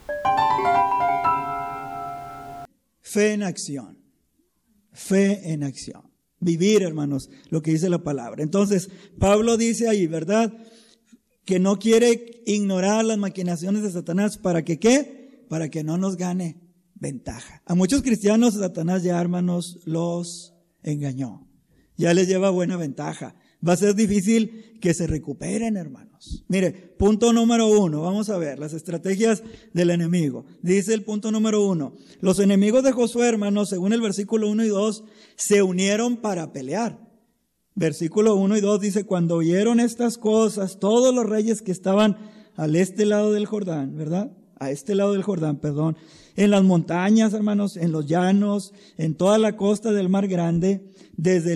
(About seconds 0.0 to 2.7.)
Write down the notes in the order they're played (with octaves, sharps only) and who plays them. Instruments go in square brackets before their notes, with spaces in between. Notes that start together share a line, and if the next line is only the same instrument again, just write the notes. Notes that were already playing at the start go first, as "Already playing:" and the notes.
[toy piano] D5
[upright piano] G5 [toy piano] C6
[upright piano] A5
[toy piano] C6
[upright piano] B5
[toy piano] G4
[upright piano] F5
[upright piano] G5 [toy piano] B5
[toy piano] B5
[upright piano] F5
[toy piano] G5
[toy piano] B5 [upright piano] E6